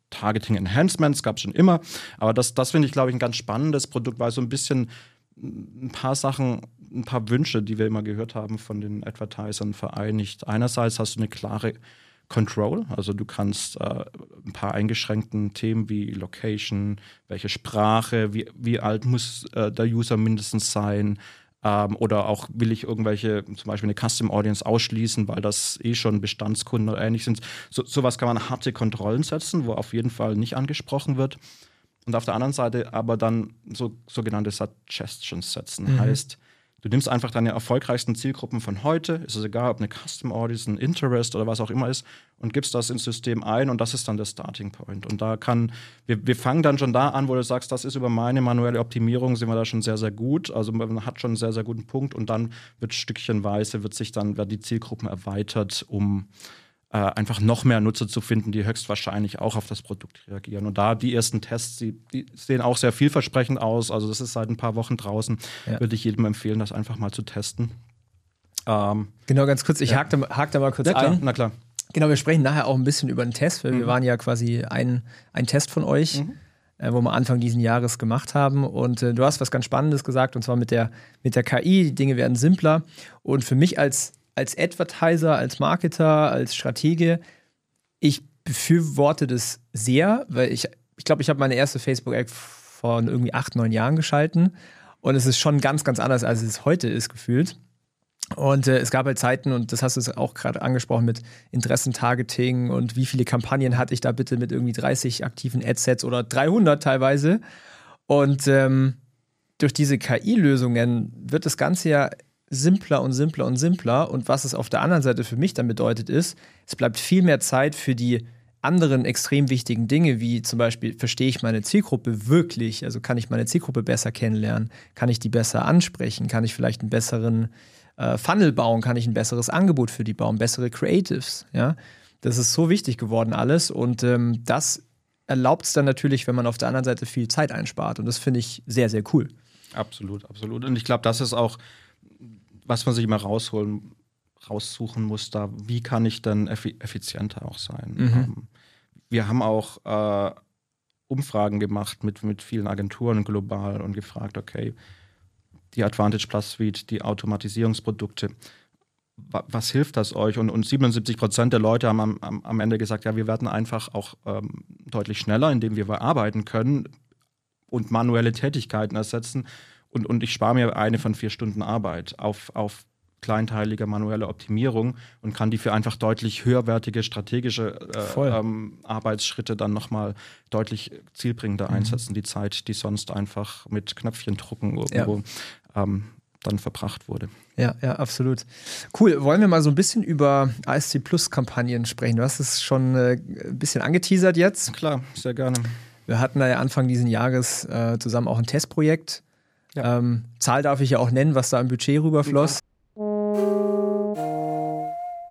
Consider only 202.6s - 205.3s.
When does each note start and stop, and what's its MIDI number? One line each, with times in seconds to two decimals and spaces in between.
202.99 204.13 56
203.36 204.03 67
204.16 204.89 51
204.16 205.23 77